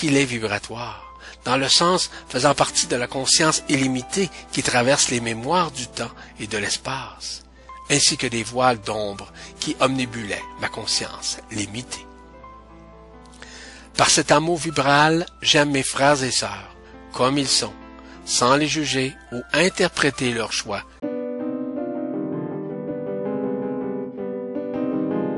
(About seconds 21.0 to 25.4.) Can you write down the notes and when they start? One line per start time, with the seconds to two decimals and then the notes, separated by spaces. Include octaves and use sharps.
21.02 B3 D4
21.39 C4 D#4
21.76 D4 F4
21.95 C4 D#4
22.13 D#3 G3
22.32 D3 F3
22.51 D#3 G3
22.69 G3 B3
22.88 B3 D4
23.06 G3 B3
23.25 G#3 C4
23.43 G3 B3
23.62 G#3 C4
23.81 G3 B3
24.18 G3 B3
24.55 B3 D4
24.74 C4 D#4
24.92 D#3 G3
25.11 F3 G#3